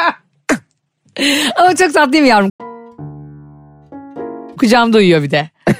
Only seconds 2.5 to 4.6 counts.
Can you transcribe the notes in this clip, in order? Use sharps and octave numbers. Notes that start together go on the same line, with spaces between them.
A#3 B5
D2
C#4
A#3 C#4 E4 F4 G#4 A#4